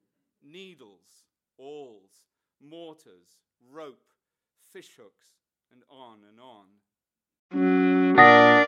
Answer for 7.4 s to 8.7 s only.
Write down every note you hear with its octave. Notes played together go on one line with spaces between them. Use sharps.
F#3 C#4
A#2 D4 A#4 D5 F#5 D#6 A#6